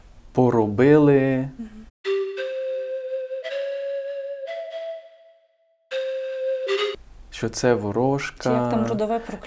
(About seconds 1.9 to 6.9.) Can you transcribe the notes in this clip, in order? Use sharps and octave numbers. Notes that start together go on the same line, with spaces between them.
G4
C5
E5
C#5
E5
E5
C5
G4
G#4